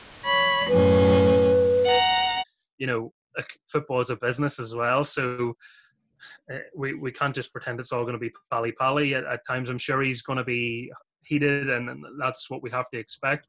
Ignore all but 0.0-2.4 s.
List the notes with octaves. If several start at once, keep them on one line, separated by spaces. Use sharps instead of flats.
C#5 B5
F#2 A2 C#4 B4
F#5 A#5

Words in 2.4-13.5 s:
you know, football is a business as well, so uh, we we can't just pretend it's all going to be pally pally. At, at, times, I'm sure he's going to be heated, and, and, that's what we have to expect.